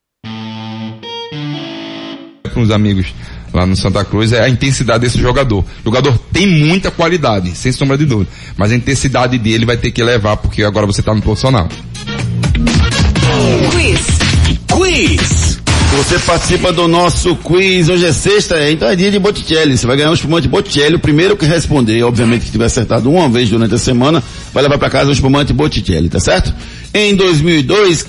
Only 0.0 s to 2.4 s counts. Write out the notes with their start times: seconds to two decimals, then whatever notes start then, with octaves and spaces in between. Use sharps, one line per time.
0.24 A2
1.03 A#4
1.32 D3
1.53 C#4 E4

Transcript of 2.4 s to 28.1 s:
para uns amigos lá no Santa Cruz, é a intensidade desse jogador. O jogador tem muita qualidade, sem sombra de dúvida. Mas a intensidade dele vai ter que levar, porque agora você tá no profissional. Quiz. Quiz. Você participa do nosso quiz, hoje é sexta, então é dia de Botticelli. Você vai ganhar um espumante Botticelli, o primeiro que responder, obviamente que tiver acertado uma vez durante a semana, vai levar para casa um espumante Botticelli, tá certo? Em 2002,